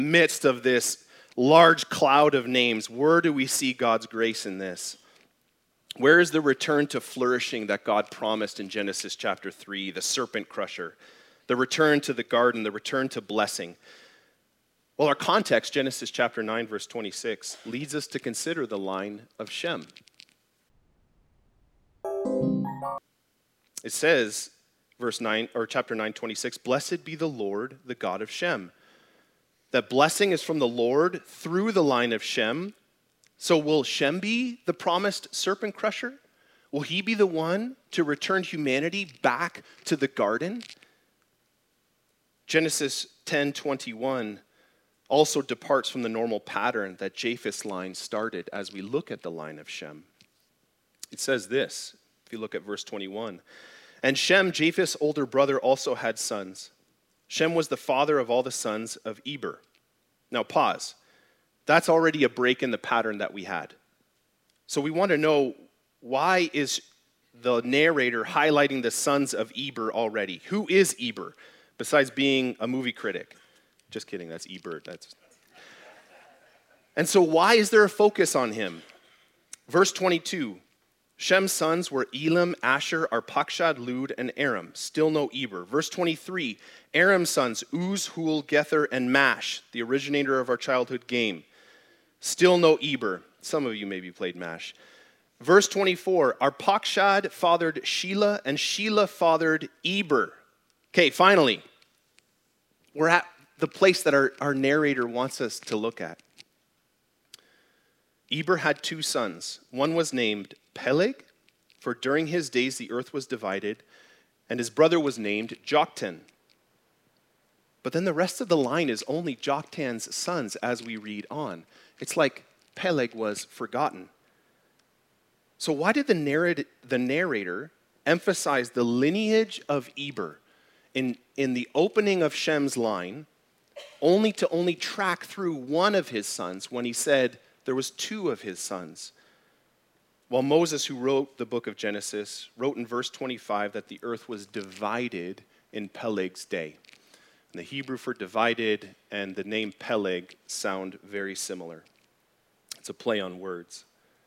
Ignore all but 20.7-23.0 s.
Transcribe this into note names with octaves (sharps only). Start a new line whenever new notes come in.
G4 D5 E5 G#5
G#3 C4 D#4 G4 B4 C5
C#3 E3 G3 C4 D#4
G#5 A#5 A#6
C#5 F5 G#5 A#5 C#6 D6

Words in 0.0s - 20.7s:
midst of this large cloud of names, where do we see God's grace in this? Where is the return to flourishing that God promised in Genesis chapter 3, the serpent crusher? The return to the garden, the return to blessing. Well, our context, Genesis chapter 9, verse 26, leads us to consider the line of Shem.